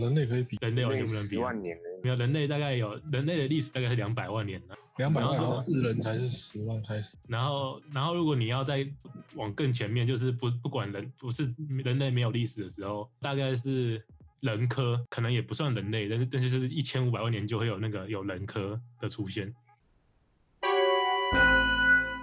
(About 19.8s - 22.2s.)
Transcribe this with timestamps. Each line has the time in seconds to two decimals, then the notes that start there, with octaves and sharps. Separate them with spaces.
20.63 F#4 G4 C#5 F#5 B5 D7
21.32 A1 C4 F#6 D#7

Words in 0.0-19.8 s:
人类可以比人类完全类不能比啊。十万年了。没有，人类大概有人类的历史大概是两百万年了。两百万，然后然后智人才是十万开始。然后，然后如果你要再往更前面，就是不不管人不是人类没有历史的时候，大概是人科，可能也不算人类，但是但是就是一千五百万年就会有那个有人科的出现。